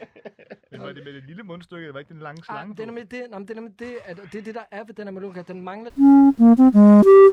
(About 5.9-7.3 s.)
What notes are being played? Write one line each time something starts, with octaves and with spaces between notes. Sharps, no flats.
C#4
A#3
C4
G#3
G4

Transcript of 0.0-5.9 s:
Men var det med det lille mundstykke, eller var ikke den lange ah, slange det er nemlig det, men det er nemlig det, at det er det, der er ved den her melodika. Den mangler